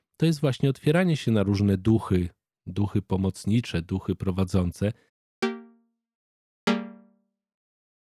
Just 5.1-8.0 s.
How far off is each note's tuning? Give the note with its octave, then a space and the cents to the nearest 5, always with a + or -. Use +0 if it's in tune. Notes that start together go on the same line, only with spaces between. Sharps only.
A#3 -15 G4 -20
G3 +0 A#3 -20 G#4 -5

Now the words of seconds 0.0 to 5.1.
to jest właśnie otwieranie się na różne duchy, duchy pomocnicze, duchy prowadzące,